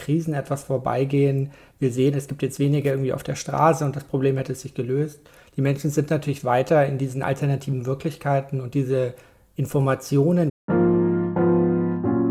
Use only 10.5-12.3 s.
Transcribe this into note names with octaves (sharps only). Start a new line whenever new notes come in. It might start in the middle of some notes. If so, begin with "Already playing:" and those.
G#2 F3 A#3 F4
G#2 F3 B3 F4
A#2 F#3 C#4 F4